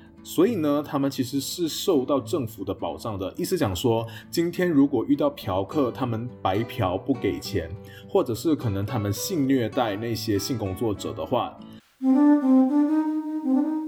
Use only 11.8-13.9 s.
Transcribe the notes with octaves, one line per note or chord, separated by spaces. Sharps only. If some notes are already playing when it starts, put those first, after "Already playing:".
C4
D4
C4
D4
D#4
D#4
D#4
C4
D4
D#4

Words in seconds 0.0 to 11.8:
所以呢，他们其实是受到政府的保障的。意思讲说，今天如果遇到嫖客，他们白嫖不给钱，或者是可能他们性虐待那些性工作者的话，